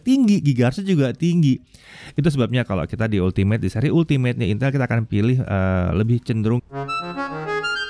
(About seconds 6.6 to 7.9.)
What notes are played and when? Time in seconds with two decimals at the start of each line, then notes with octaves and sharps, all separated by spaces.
6.72 C#3
6.88 E6
7.00 F3
7.16 C#4
7.30 D#3
7.46 G#4
7.64 F6
7.76 G6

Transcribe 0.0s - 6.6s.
tinggi, gigahertz juga tinggi. Itu sebabnya kalau kita di Ultimate di seri Ultimate-nya Intel kita akan pilih uh, lebih cenderung